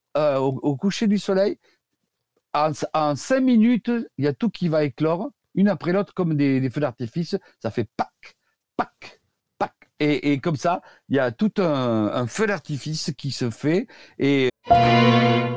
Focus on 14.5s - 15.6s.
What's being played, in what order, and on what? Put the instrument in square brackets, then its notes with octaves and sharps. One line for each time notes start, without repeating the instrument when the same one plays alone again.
[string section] B2 A#3 F4 B4 [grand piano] F5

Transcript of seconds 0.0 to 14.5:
euh, au, au coucher du soleil, en, en cinq minutes, il y a tout qui va éclore une après l'autre comme des, feux d'artifice. Ça fait pac, pac. Et, et comme ça, il y a tout un, un feu d'artifice qui se fait. Et